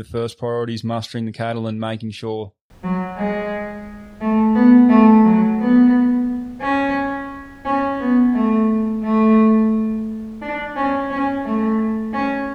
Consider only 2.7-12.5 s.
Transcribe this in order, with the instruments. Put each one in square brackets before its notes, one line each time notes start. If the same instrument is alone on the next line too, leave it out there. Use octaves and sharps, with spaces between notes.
[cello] F#3
G#3
A3
B3
A3
F#3
B3
C#4
C#4
B3
A3
A3
D4
C#4
C#4
A3
C#4